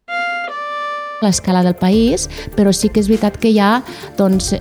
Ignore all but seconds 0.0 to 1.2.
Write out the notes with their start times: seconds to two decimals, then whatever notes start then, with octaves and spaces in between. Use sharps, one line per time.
0.10 F5
0.51 D5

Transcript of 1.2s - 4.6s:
l'escala del país, però sí que és veritat que hi ha doncs,